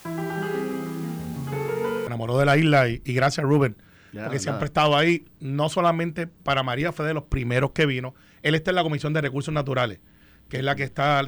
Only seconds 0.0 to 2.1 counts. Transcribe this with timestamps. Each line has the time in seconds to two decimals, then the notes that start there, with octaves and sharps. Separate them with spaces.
0.05 E3 E4
0.18 G4
0.21 E3
0.30 G4
0.37 G3 G#4
0.54 C4
0.70 E3
0.86 E3
1.03 A#3
1.19 F2
1.36 C#3
1.47 G#4
1.52 F#3 A4
1.68 A#3 A#4
1.84 B4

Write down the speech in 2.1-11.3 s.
enamoró de la isla, y, y gracias Rubén, Ya, porque siempre ha estado ahí, no solamente para María, fue de los primeros que vino, él está en la Comisión de Recursos Naturales, que es la que está